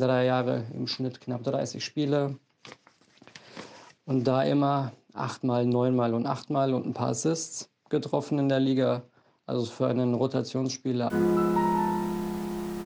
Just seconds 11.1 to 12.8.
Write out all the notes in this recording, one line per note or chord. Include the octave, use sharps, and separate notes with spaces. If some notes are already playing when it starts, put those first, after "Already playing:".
Already playing: G#2 F3 G#3 B3 F#6
E6
A#5
A5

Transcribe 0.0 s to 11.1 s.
drei Jahre im Schnitt knapp 30 Spiele. Und da immer achtmal, neunmal und achtmal und ein paar Assists getroffen in der Liga. Also für einen Rotationsspieler